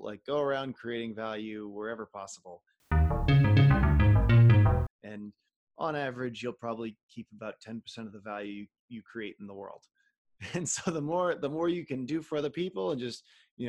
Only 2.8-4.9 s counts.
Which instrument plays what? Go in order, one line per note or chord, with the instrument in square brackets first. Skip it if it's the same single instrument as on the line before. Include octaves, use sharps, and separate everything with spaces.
[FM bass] D#2
D1
C#3
G#2
C#3
C2
D2
G#2
G#1
A#2
G#2
E1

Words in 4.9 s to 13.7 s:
and on average, you'll probably keep about ten percent of the value you create in the world. And so the more the more you can do for other people, and just you